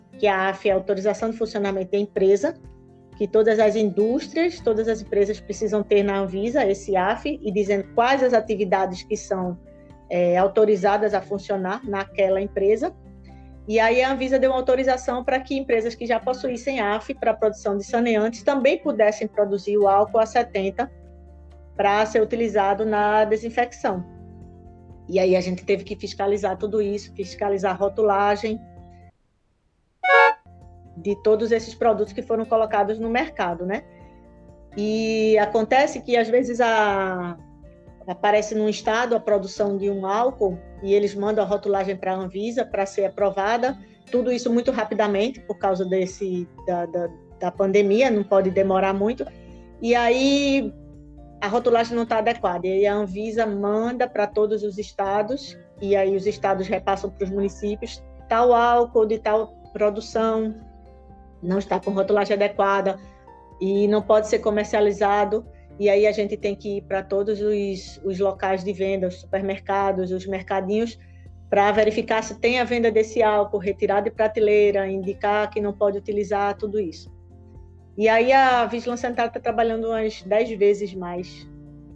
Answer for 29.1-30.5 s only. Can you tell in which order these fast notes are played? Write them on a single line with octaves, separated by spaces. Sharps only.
F#5 C#5 A#4 A5